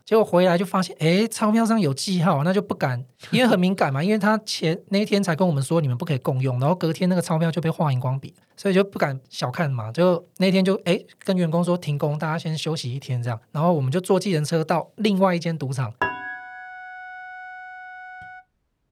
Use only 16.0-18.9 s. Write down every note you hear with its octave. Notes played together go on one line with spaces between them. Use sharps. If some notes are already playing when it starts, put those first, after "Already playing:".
F#5 B5 G#6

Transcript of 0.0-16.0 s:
结果回来就发现，哎，钞票上有记号，那就不敢，因为很敏感嘛，因为。他前那一天才跟我们说你们不可以共用，然后隔天那个钞票就被画荧光笔，所以就不敢小看嘛。就那天就哎跟员工说停工，大家先休息一天这样，然后我们就坐计程车到另外一间赌场。